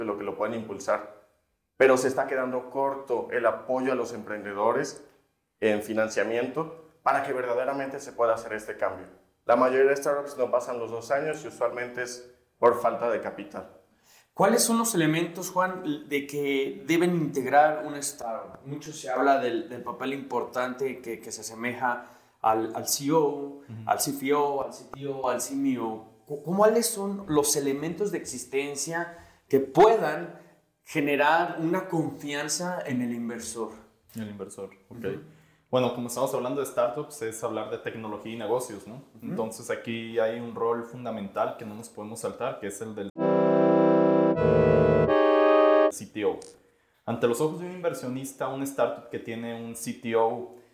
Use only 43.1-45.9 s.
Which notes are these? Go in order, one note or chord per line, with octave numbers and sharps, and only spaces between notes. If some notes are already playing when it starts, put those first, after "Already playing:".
E3 G3 C4 E4
D#2 A2 D#3 E3 B4 E5
D#4 G4 G#4 C#5 D#5